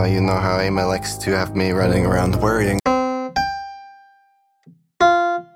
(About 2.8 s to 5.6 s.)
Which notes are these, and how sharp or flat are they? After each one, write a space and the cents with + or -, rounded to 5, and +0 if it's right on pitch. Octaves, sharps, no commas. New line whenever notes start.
C4 -20
G5 +15
F4 -10